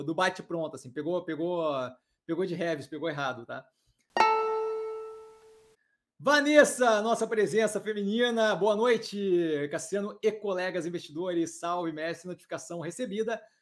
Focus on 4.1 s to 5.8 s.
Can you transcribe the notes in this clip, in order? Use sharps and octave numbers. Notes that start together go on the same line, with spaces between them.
A4 A#5